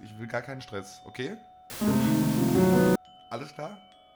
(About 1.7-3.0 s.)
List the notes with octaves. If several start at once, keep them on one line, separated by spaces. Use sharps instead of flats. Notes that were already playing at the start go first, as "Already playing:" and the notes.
G#3
C3 A3
D#3
D#3
C3 F3
C3 F#3
D#3 B3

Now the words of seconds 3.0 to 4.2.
Alles klar?